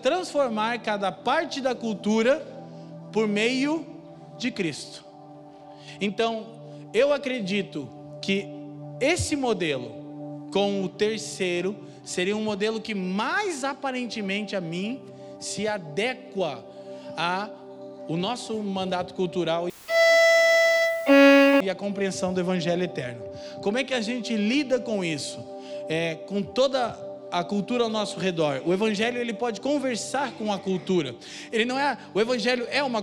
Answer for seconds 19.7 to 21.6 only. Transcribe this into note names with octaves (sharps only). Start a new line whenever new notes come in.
E5
C#4